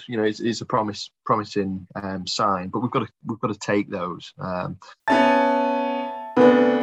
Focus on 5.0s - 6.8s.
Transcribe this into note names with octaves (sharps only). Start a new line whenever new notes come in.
B3 C#4 E5 A5 A6
D2 B3 C4 D4 A4